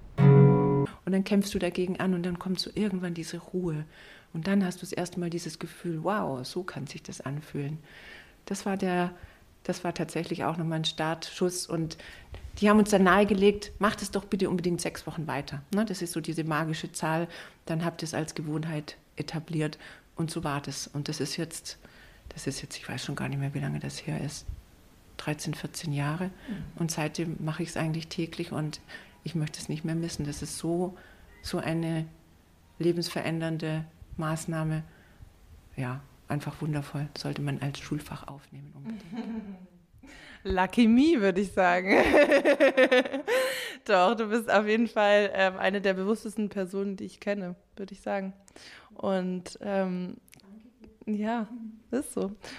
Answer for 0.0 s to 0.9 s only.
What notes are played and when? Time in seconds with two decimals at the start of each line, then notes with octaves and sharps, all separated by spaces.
0.18 C#3 F#3 B3 D4